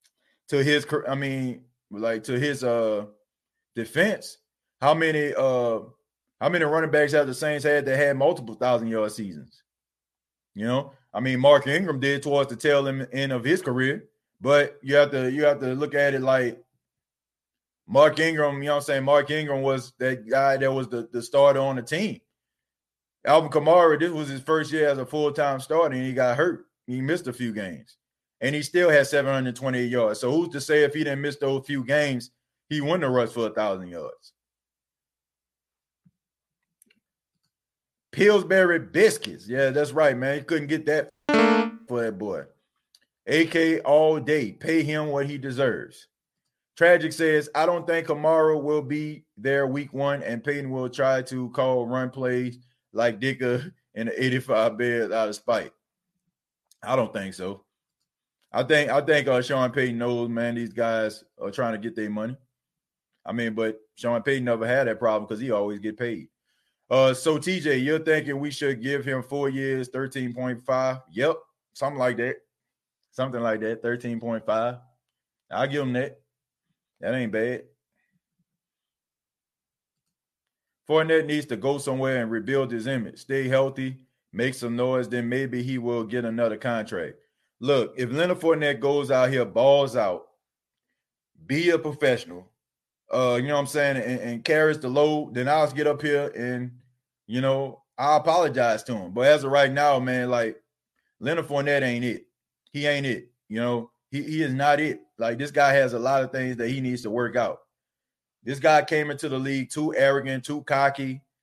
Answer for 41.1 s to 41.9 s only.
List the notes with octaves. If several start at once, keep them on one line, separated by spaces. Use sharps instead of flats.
A3 A#3 D4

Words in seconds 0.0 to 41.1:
to his, I mean, like to his uh defense, how many uh how many running backs have the Saints had that had multiple thousand yard seasons? You know, I mean, Mark Ingram did towards the tail end of his career, but you have to you have to look at it like Mark Ingram. You know, what I'm saying Mark Ingram was that guy that was the, the starter on the team. Alvin Kamara, this was his first year as a full time starter, and he got hurt. He missed a few games, and he still had 728 yards. So who's to say if he didn't miss those few games, he wouldn't have rushed for a thousand yards? Pillsbury biscuits. Yeah, that's right, man. You couldn't get that